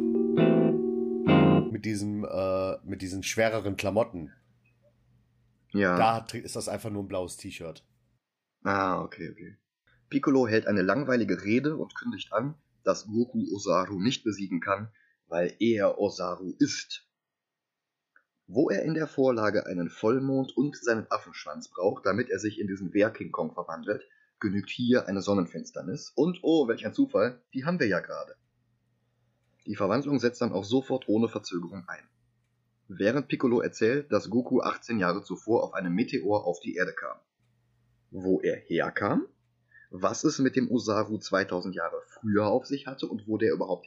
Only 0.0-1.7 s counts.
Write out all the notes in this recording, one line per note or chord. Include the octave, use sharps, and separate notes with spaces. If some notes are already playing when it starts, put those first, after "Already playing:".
Already playing: A#3 E4 F#4
G4
E3 A3 C4 F#4
F#2 D#3 G#3 C4 F4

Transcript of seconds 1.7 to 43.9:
mit diesem, äh, mit diesen schwereren Klamotten, Ja. da trägt- ist das einfach nur ein blaues T-Shirt. Ah, okay, okay. Piccolo hält eine langweilige Rede und kündigt an, dass Goku Osaru nicht besiegen kann, weil er Osaru ist. Wo er in der Vorlage einen Vollmond und seinen Affenschwanz braucht, damit er sich in diesen Wehr-King Kong verwandelt, genügt hier eine Sonnenfinsternis. Und, oh, welch ein Zufall, die haben wir ja gerade. Die Verwandlung setzt dann auch sofort ohne Verzögerung ein. Während Piccolo erzählt, dass Goku 18 Jahre zuvor auf einem Meteor auf die Erde kam. Wo er herkam, was es mit dem Osaru 2000 Jahre früher auf sich hatte und wo der überhaupt